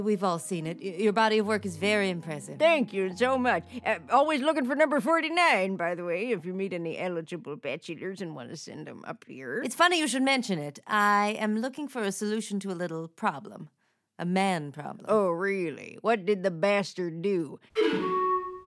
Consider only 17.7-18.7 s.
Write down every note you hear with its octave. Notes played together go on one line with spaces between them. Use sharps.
A4
E4
D4
F#3
F#4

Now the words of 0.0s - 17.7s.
We've all seen it. Y- Your body of work is very impressive. Thank you so much. Uh, always looking for number 49, by the way, if you meet any eligible bachelors and want to send them up here. It's funny you should mention it. I am looking for a solution to a little problem. A man problem. Oh, really? What did the bastard do?